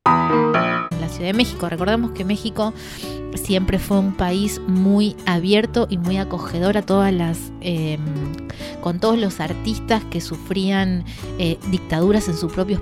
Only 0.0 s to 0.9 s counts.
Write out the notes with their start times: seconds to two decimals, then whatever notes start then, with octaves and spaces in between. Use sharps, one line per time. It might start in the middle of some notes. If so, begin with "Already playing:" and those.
0.06 E2 B5 D#6
0.30 D#3 A#3
0.54 A#1